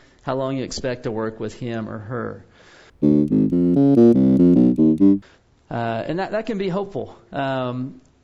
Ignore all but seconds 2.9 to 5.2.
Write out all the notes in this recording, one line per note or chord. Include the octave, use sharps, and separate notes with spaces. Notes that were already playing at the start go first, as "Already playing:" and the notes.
D2
G#1
F2
C#3
A#2
C2
F2
B1
D#2
G2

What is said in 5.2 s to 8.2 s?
Uh, and that, that can be hopeful. Um,